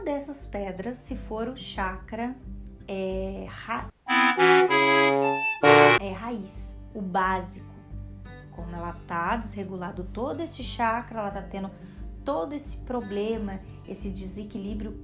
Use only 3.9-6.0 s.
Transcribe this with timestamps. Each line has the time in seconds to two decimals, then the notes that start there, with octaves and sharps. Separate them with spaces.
4.08 B3 C4 E4
4.38 E3 C#4 F#4
4.69 C#3 E4 G#4
5.23 A5
5.63 A#2 D3 F#4 A#4